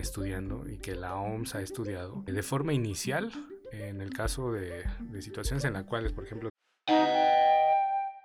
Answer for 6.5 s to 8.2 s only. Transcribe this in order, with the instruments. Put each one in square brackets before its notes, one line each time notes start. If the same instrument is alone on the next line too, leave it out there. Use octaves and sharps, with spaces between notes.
[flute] D#4 [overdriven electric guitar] D#5 F#5
[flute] G5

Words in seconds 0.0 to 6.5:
estudiando y que la OMS ha estudiado de forma inicial en el caso de, de, situaciones en las cuales, por ejemplo,